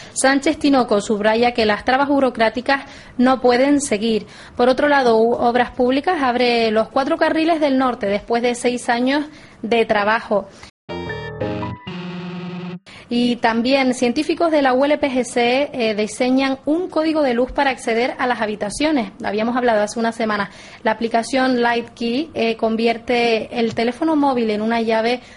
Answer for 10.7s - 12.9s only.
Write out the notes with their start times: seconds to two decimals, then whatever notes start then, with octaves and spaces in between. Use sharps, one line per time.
10.90 F2 A#4
11.06 D#1 A6
11.40 F#2 A#2 D#4 G#4 C5
11.62 B5
11.87 F3 F#3 F7